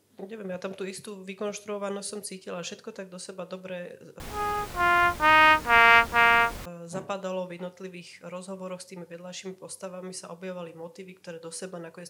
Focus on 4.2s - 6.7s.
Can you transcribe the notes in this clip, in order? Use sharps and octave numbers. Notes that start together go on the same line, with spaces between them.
G#4
F4
D#4
A#3
A#3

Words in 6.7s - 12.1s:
zapadalo v jednotlivých rozhovoroch s tými vedľajšími postavami sa objavovali motívy, ktoré do seba nakoniec